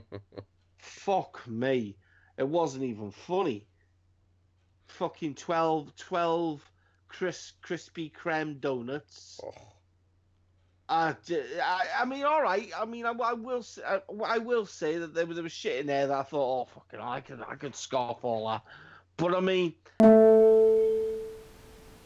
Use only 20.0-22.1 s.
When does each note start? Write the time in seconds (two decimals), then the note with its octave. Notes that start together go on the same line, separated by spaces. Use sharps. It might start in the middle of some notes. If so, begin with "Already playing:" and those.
Already playing: A3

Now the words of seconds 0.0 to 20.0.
fuck me. It wasn't even funny. Fucking 12, 12 cris- Krispy Kreme donuts. oh, I, I, I mean, all right. I mean, I, I will, s- I, I will say that there was, there was shit in there that I thought, oh fucking, I could, I could scoff all that. But I mean,